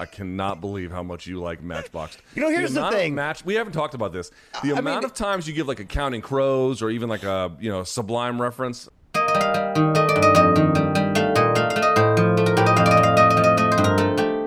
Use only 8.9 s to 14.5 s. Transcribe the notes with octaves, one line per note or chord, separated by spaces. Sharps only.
A#3 D#5
D#5
G3
F5
G3
D#3
A3 D#5
D5
G2
D#5
F2 D#5
D#3
G3
G3
A3 F5
A#2 D#5
A3 F5
F5
A3
D#5
A2 C5
F3
A3
A#4
A2 G4
D#5
F2 F5
D5
D#5
F2
F5
A3 D#5
D#5
F3
D#5
A3 D#5
C5
G2
A#4
A3 A4
A3 G4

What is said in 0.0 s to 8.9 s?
cannot believe how much you like Matchbox. You know, here's the of thing. Match, we haven't talked about this. The I amount mean- of times you give like a Counting Crows or even like a you know Sublime reference,